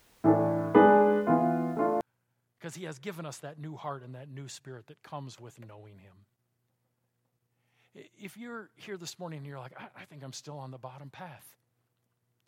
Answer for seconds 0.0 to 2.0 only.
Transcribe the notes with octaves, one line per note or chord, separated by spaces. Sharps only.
A2 E3 A3 D4 A4
G#3 D4 G#4 B4
E3 B3 F4
A3 D4 F4